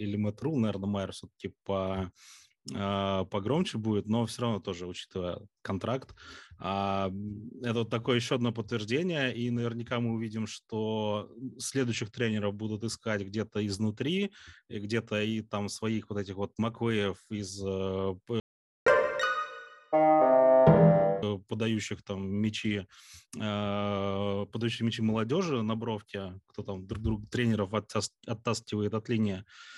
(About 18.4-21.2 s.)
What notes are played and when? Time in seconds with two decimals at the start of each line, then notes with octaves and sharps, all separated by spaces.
18.86 A#4 C5 D5
19.19 D#6 F#6 A#6
19.93 D#3
20.21 C3
20.67 G2 E3 G#3 A#4